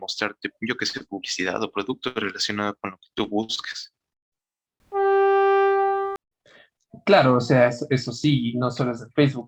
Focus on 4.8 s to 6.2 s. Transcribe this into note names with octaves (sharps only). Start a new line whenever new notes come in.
G4